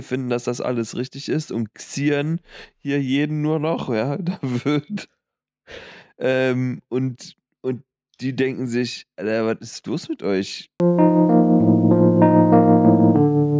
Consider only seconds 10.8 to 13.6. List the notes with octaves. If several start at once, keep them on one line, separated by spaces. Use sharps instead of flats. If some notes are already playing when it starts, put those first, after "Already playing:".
Already playing: F3
D#4
A#3
A2
F3
D#4
A#3
A2
D3